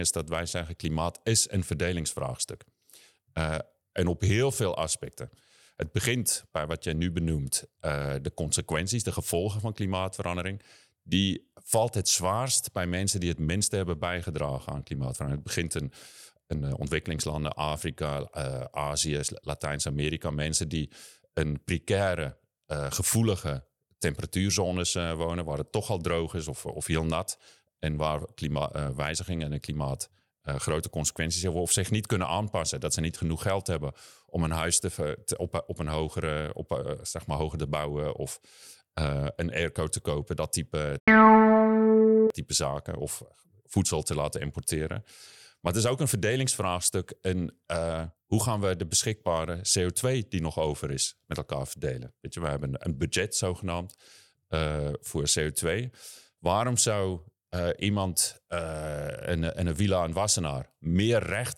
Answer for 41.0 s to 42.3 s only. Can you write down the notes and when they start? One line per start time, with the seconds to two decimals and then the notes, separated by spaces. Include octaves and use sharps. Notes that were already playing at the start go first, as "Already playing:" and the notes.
41.07 A3